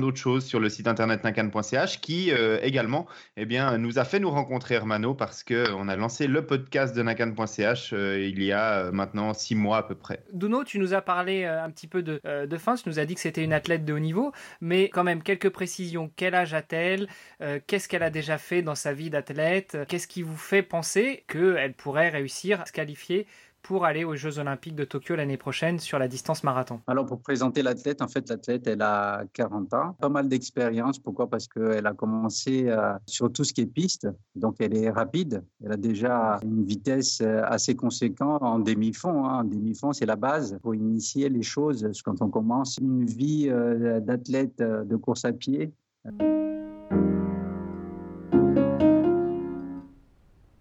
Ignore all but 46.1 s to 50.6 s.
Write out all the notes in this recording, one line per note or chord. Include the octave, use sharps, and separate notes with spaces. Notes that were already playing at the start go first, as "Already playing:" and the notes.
Already playing: G#3
D#4
F2 D#3 G3
F2 C#3 F3 G#3 F4
C#4
D#4
F4